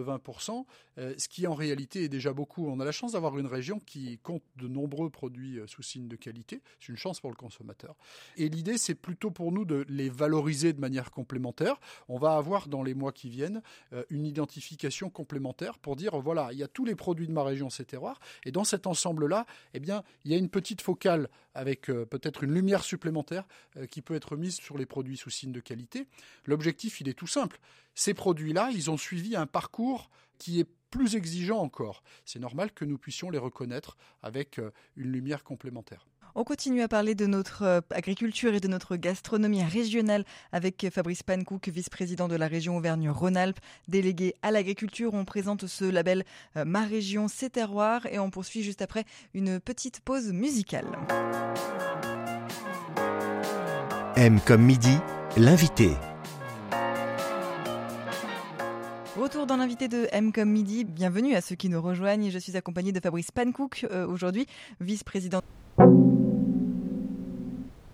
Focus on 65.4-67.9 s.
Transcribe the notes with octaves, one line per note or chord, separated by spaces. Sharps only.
C3 F3 F#3 G#3 B3 C4